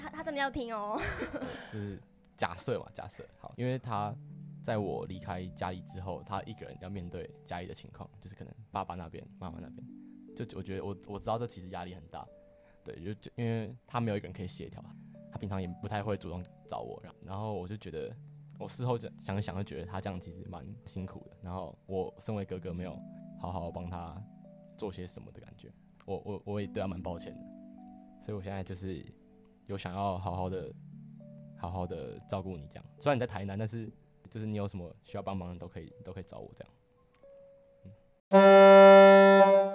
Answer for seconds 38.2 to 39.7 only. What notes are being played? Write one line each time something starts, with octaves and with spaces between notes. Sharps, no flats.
G3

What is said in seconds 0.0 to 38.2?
他他真的要听哦。就是假设嘛，假设好，因为他在我离开家里之后，他一个人要面对家里的情况，就是可能爸爸那边、妈妈那边，就我觉得我我知道这其实压力很大。对，就就因为他没有一个人可以协调，他平常也不太会主动找我，然后我就觉得。我事后就想想，就觉得他这样其实蛮辛苦的。然后我身为哥哥，没有好好帮他做些什么的感觉，我我我也对他蛮抱歉的。所以我现在就是有想要好好的、好好的照顾你这样。虽然你在台南，但是就是你有什么需要帮忙的都可以都可以找我这样。嗯，